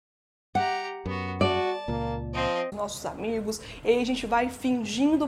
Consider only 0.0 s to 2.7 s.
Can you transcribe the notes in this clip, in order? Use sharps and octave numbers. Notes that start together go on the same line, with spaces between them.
G4 F#5 A#5
F#2 B3 F#4
F#4 D5 A5
C#2 A#2 A#3
F3 C4 D#5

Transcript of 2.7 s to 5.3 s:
nossos amigos, e a gente vai fingindo